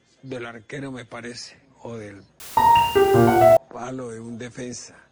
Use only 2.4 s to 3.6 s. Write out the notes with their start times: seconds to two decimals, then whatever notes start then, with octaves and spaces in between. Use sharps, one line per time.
2.57 A#5
2.76 F7
2.95 G4
3.14 A#2
3.27 F#5
3.41 E5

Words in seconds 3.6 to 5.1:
palo de un defensa.